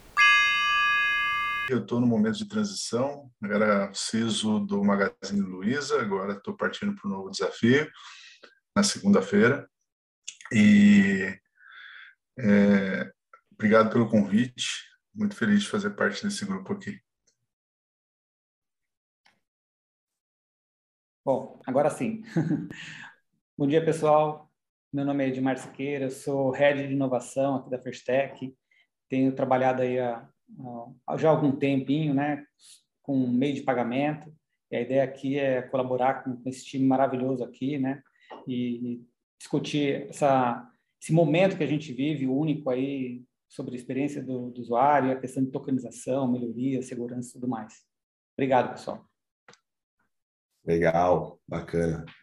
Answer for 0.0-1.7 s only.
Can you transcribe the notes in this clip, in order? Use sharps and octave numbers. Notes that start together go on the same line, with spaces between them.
D6 G#6 C7 D#7 F#7